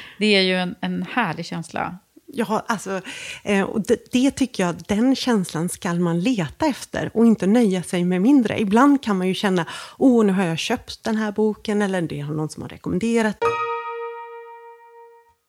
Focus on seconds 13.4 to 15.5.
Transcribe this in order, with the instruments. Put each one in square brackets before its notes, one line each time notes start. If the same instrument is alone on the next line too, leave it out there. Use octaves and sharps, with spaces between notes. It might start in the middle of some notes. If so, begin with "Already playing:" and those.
[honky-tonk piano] A#4 D#6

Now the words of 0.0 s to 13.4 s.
Det är ju en, en härlig känsla ja, alltså, eh, och det, det, tycker jag, den känslan ska man leta efter och inte nöja sig med mindre. Ibland kan man ju känna, åh, nu har jag köpt den här boken, eller det är någon som har rekommenderat